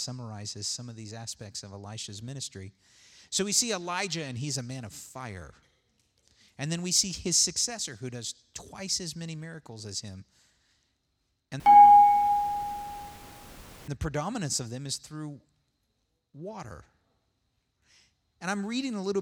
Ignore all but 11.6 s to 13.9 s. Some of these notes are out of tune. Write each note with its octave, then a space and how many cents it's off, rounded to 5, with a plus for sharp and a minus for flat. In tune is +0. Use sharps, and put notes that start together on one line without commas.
G#5 -20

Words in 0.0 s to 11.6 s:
summarizes some of these aspects of Elisha's ministry. So we see Elijah, and he's a man of fire. And then we see his successor, who does twice as many miracles as him, and